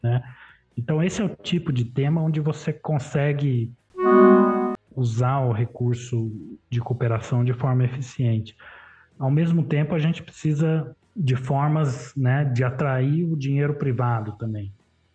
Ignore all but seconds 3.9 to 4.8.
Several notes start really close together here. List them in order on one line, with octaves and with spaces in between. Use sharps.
F#4 G#3 G3 B3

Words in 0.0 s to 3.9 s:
Né? Então, esse é o tipo de tema onde você consegue